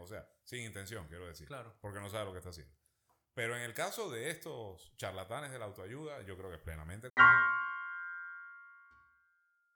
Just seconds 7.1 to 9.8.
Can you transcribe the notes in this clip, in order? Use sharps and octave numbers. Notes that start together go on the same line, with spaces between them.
C6 C#6 F6 G6 A#6 B6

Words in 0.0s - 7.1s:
O sea, sin intención, quiero decir. Claro. Porque no sabe lo que está haciendo. Pero en el caso de estos charlatanes de la autoayuda, yo creo que es plenamente